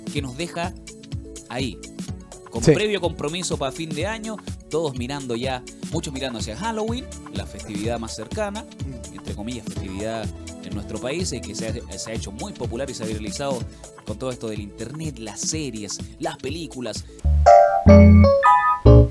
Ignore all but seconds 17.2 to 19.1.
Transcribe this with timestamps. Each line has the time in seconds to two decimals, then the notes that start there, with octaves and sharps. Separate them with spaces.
17.25 D2
17.46 D5 E5 F5 G5
17.86 F2 G#3 D5 C#7
18.24 C#5
18.43 G#5 B5 D#6 A6
18.85 C2 A#2 D4 G#4 C5 D5